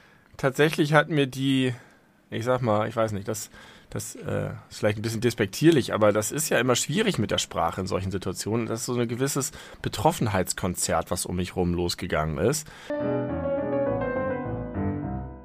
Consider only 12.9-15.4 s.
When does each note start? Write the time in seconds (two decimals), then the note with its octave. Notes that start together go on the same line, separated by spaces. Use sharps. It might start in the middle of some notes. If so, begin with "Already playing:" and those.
Already playing: D4 D5
13.00 B2 G#3
13.28 E2 C#4 C#5
13.44 C#4 C#5
13.57 B2 G#3 D4 D5
13.72 C#4 C#5
13.86 A1 B3 B4
14.01 C4 C5
14.15 G2 D3 C4 C5
14.30 B3 B4
14.45 A1
14.74 G2 D3
15.02 C2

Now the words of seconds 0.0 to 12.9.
Tatsächlich hat mir die, ich sag mal, ich weiß nicht, das, das äh, ist vielleicht ein bisschen despektierlich, aber das ist ja immer schwierig mit der Sprache in solchen Situationen. Das ist so ein gewisses Betroffenheitskonzert, was um mich rum losgegangen ist.